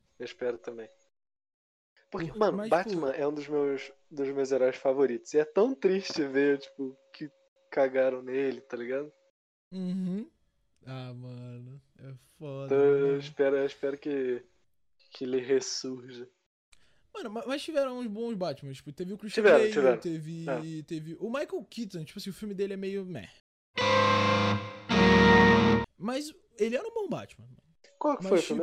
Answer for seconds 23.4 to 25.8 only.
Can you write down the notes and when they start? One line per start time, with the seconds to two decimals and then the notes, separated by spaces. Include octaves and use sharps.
23.78 G#2 B4 C5
24.91 D2 A2 F#3 G#3 A#3 A#4